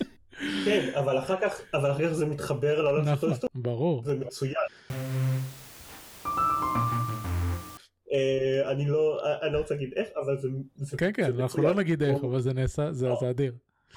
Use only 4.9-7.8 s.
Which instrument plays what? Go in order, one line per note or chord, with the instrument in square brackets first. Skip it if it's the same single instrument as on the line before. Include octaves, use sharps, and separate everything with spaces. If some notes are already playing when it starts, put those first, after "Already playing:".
Already playing: [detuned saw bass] C3
[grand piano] D6
E6
D6
C6
[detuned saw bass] A#2 [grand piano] D6
[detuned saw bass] A#2
A2
F2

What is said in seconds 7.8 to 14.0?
אה, אני לא אני לא רוצה להגיד איך אבל זה, זה כן כן זה אנחנו. לא נגיד איך אבל זה נעשה זה זה אדיר.